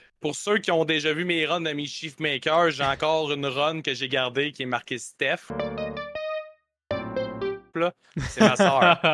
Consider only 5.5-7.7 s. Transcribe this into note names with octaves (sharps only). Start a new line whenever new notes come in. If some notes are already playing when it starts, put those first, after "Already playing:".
Already playing: D2 D3 F#3 A#3 D4
D5
D#5
D5
D#5
A#1 A2 F#3 C4 D5
C5
G4